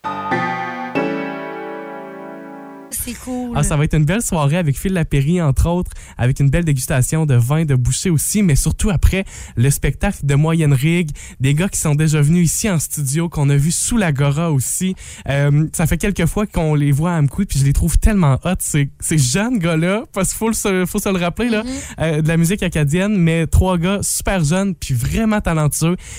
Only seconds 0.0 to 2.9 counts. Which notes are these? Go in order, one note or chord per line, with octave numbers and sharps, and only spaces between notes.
G1 A5 D#6
B2 F3 G5 A6 B6
E3 G3 A3 C#4 E7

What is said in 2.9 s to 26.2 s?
ça, c'est cool. Ah, ça va être une belle soirée avec Phil Lapéry, entre autres, avec une belle dégustation de vin de boucher aussi, mais surtout après le spectacle de Moyenne Rigue, des gars qui sont déjà venus ici en studio, qu'on a vu sous l'Agora aussi. Euh, ça fait quelques fois qu'on les voit à Amkoui, puis je les trouve tellement hot, ces, ces jeunes gars-là, parce qu'il faut, le se- faut se le rappeler, là, euh, de la musique acadienne, mais trois gars super jeunes, puis vraiment talentueux.